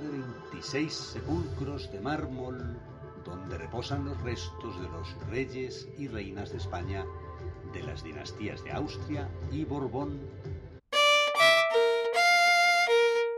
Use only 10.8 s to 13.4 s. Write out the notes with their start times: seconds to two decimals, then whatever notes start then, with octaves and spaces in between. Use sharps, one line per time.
10.93 D5
11.36 E5 D6
11.71 A#4
12.15 F5
12.89 A#4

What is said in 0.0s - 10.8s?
de 26 sepulcros de mármol donde reposan los restos de los reyes y reinas de España de las dinastías de Austria y Borbón,